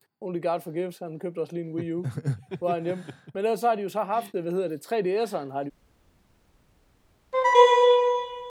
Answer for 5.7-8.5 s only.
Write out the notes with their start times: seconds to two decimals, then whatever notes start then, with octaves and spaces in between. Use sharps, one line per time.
7.33 C5
7.44 B5
7.55 B4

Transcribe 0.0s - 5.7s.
Only God Forgives. Han købte også lige en Wii U på vejen hjem. Men ellers så har de jo så haft det, hvad hedder det, 3DS'eren har de